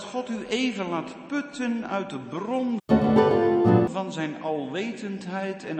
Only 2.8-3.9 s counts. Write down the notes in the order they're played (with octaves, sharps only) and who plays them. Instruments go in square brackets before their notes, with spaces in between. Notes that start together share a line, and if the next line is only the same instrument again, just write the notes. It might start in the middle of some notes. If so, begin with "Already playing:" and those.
[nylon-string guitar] D#2 A3 C#4 F#4
D3 B3
G4 A4 B4 D5
F4
A#2 F#3 B3 D4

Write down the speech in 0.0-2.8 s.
God u even laat putten uit de bron